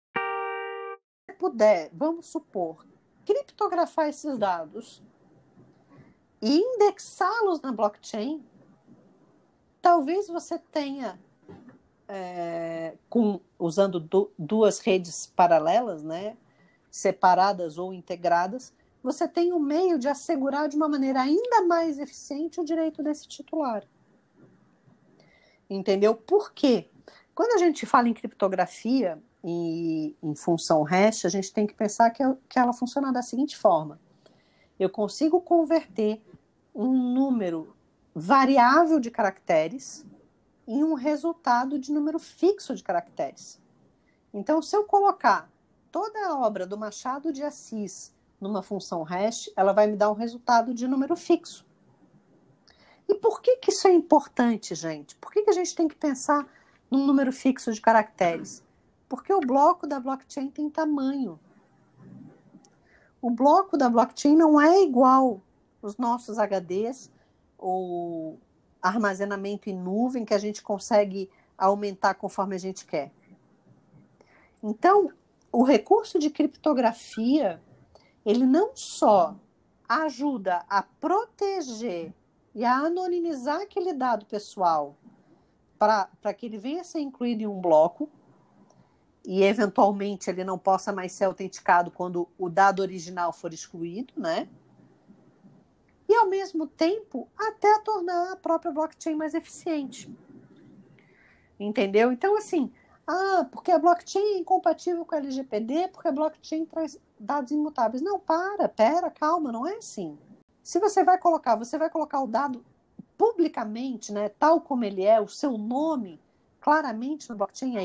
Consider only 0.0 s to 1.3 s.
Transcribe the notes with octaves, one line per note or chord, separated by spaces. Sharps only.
G4 A#4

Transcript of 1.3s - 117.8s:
puder, vamos supor, criptografar esses dados e indexá-los na blockchain, talvez você tenha é, com, usando du, duas redes paralelas, né, separadas ou integradas, você tem o um meio de assegurar de uma maneira ainda mais eficiente o direito desse titular. Entendeu? Por quê? Quando a gente fala em criptografia e em função hash, a gente tem que pensar que, que ela funciona da seguinte forma: eu consigo converter um número variável de caracteres em um resultado de número fixo de caracteres. Então, se eu colocar toda a obra do Machado de Assis numa função hash, ela vai me dar um resultado de número fixo. E por que, que isso é importante, gente? Por que, que a gente tem que pensar num número fixo de caracteres? Porque o bloco da blockchain tem tamanho. O bloco da blockchain não é igual os nossos HDs ou armazenamento em nuvem que a gente consegue aumentar conforme a gente quer. Então, o recurso de criptografia, ele não só ajuda a proteger e a anonimizar aquele dado pessoal para que ele venha a ser incluído em um bloco, e eventualmente ele não possa mais ser autenticado quando o dado original for excluído, né? E ao mesmo tempo até tornar a própria blockchain mais eficiente. Entendeu? Então assim, ah, porque a blockchain é incompatível com a LGPD, porque a blockchain traz dados imutáveis. Não, para, pera, calma, não é assim. Se você vai colocar, você vai colocar o dado publicamente, né, tal como ele é, o seu nome, claramente no blockchain, é